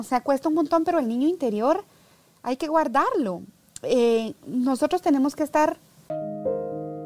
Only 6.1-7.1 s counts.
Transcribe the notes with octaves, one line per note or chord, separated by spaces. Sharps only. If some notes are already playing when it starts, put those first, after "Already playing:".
Already playing: D#3 D#5 F5
G#3
D#3 A#4 C5
D#3